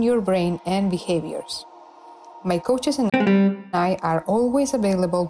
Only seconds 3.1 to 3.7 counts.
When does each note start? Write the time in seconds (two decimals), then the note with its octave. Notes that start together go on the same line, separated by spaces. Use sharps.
3.14 C4
3.20 G#3
3.27 G3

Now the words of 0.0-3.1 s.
your brain and behaviors. My coaches and